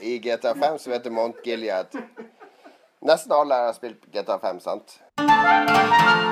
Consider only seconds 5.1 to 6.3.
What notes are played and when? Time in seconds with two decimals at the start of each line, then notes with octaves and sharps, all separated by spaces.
5.18 D4
5.28 A3 C4 A5
5.43 F5
5.51 G5
5.66 A3 F5
5.74 G3 A#3 G5
5.91 A#5
5.99 F3 A3
6.06 F6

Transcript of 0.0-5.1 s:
i GTA 5 som heter Mount Gilead. Nesten alle her har spilt GTA 5, sant?